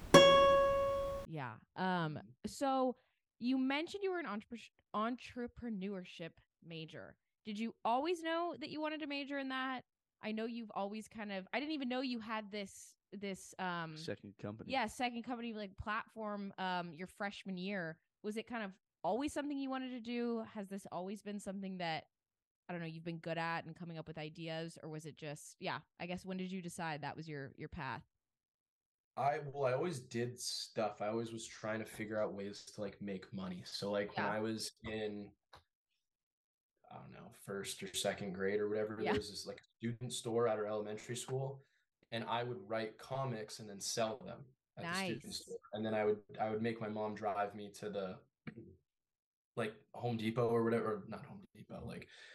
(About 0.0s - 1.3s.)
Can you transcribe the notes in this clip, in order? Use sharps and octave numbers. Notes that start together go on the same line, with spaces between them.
C#5